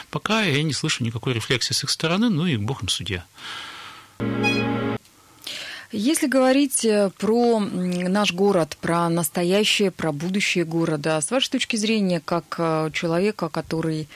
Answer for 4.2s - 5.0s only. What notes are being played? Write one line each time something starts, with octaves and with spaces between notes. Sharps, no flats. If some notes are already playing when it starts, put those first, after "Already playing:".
Already playing: A#2 G#3 C#4
G#5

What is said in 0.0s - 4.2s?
Пока я не слышу никакой рефлексии с их стороны, ну и Бог им судья.